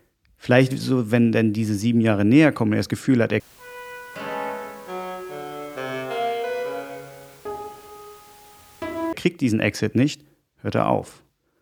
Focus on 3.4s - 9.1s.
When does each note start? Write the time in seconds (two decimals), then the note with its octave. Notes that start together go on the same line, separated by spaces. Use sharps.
3.60 B4
4.16 G#3 A3 B3 C#4
4.87 F#3
5.30 D3
5.76 C3
6.10 A#3
6.43 B4
6.64 C#3
7.45 G#4
8.82 E4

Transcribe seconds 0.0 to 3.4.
vielleicht so, wenn denn diese sieben Jahre näher kommen und er das Gefühl hat, er